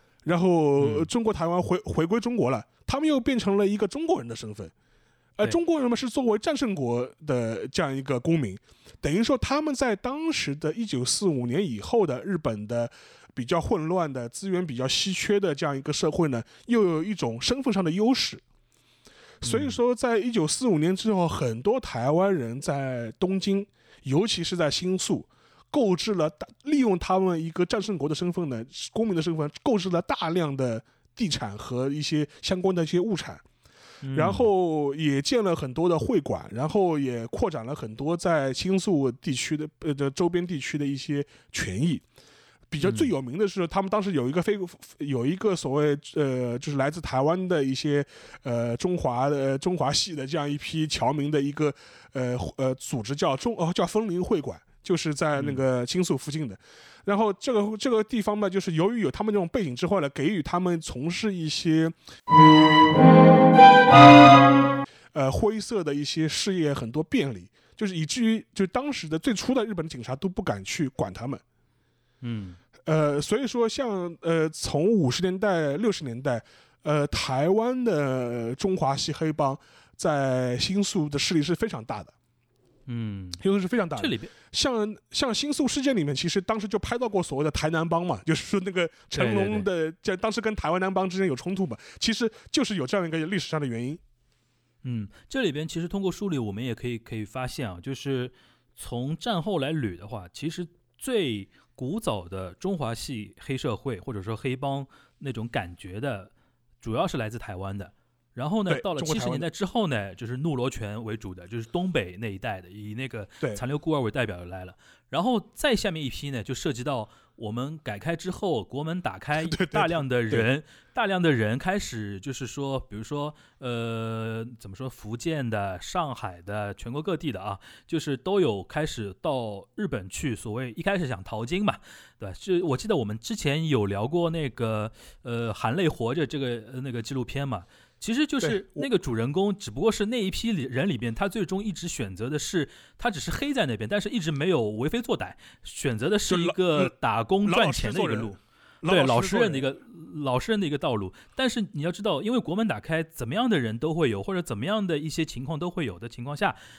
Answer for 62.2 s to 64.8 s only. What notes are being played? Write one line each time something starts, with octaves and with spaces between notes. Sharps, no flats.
D#3 B5
D#3 E3 G#3 A#3 C4
B4 G5
C3 D4 C5 F5 B5 D#6
C#4